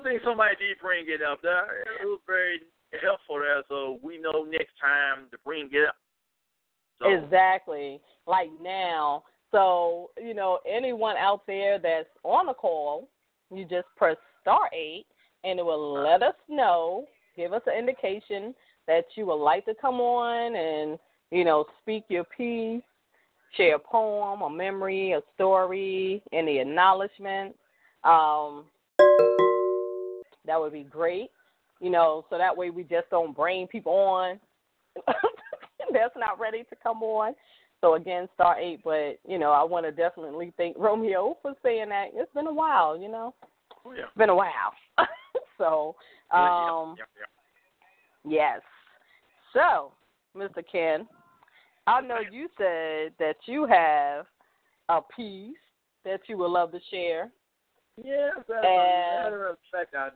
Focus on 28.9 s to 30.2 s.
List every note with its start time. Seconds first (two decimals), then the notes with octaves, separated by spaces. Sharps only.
28.99 F#4 D5
29.19 A#4
29.39 F#4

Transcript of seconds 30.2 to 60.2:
that would be great. You know, so that way we just don't bring people on that's not ready to come on. So again, star eight. But you know, I want to definitely thank Romeo for saying that. It's been a while, you know. Oh, yeah. It's been a while. so, um, yeah, yeah, yes. So, Mr. Ken, I know you said that you have a piece that you would love to share. Yes, as a matter of fact, I